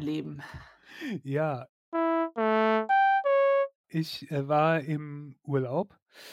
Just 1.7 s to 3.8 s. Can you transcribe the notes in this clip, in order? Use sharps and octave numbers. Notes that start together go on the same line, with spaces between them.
E4
A3
G5
C#5